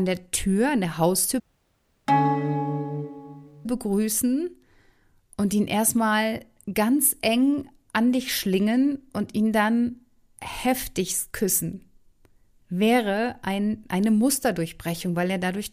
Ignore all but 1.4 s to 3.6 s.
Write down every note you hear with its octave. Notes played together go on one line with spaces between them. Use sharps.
D3 C#4